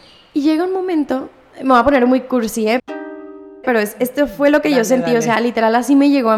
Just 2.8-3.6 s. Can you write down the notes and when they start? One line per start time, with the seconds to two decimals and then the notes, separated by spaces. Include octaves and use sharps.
2.88 D4 D#4 G4 D#5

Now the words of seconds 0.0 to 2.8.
Y llega un momento, me voy a poner muy cursi, ¿eh?